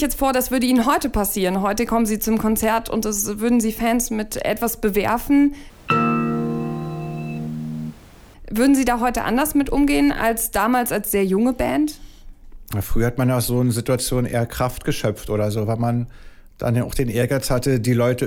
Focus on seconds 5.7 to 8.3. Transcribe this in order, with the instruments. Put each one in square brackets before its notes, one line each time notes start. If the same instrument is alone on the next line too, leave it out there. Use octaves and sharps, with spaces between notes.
[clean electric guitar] D#2 [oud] D#3 F3 A#3 [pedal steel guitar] E6